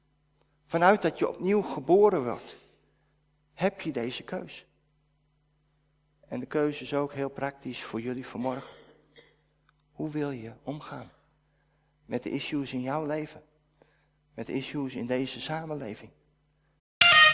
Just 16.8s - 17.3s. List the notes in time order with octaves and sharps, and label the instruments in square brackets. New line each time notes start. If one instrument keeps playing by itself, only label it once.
[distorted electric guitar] F5
D#5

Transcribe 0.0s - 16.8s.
Vanuit dat je opnieuw geboren wordt, heb je deze keus. En de keuze is ook heel praktisch voor jullie vanmorgen. Hoe wil je omgaan met de issues in jouw leven? Met de issues in deze samenleving?